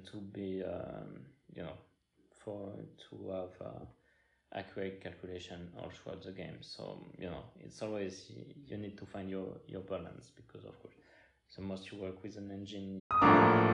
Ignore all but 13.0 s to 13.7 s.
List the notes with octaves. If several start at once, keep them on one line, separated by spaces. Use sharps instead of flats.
D#6
A1 A2 F3 A#3 D4 A#5 D6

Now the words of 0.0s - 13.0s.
to be um, you know for to have uh, accurate calculation all throughout the game. So you know it's always you need to find your your balance because of course the most you work with an engine